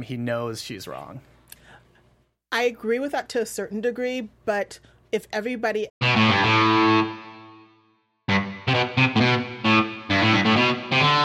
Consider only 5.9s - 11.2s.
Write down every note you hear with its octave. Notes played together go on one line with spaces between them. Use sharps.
B2
A2
G2
A2
G2
C3
B2
C3
A2
B2
A2
G2
A2
G2
A2
B2
C3
D3